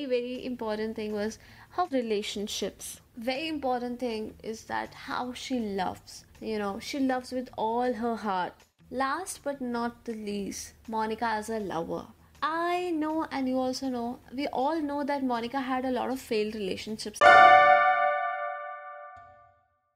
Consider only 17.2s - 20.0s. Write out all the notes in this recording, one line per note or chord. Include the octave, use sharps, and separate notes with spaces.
D5 F5 F#5